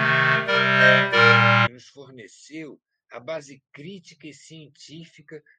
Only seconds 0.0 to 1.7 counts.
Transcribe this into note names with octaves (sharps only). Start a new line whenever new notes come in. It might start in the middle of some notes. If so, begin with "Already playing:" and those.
Already playing: C3 D#3 A3
C3 G3 A#4 D5
C5 D#5
A#2 G3 A#4 D5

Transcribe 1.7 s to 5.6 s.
nos forneceu a base crítica e científica